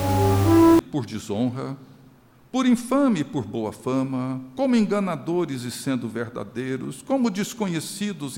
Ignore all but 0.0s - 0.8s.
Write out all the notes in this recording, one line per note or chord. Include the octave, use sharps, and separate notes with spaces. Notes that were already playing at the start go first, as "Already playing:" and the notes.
Already playing: G2 C#4
G4
E4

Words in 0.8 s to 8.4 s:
por desonra, por infame e por boa fama, como enganadores e sendo verdadeiros, como desconhecidos,